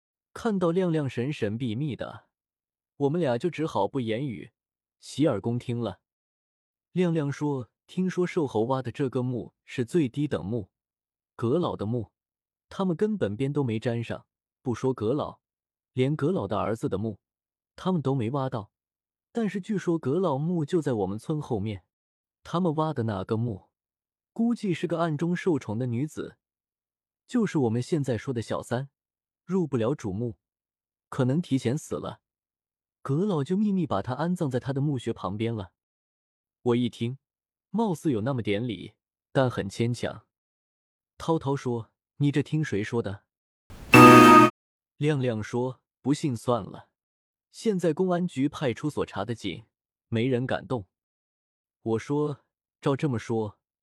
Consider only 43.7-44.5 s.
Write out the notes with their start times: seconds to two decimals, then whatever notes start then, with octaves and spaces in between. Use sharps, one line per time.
43.94 B2 A3 D#4 F4 D#5 E7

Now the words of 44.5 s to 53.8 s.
亮亮说：“不信算了。现在公安局派出所查的紧，没人敢动。”我说：“照这么说，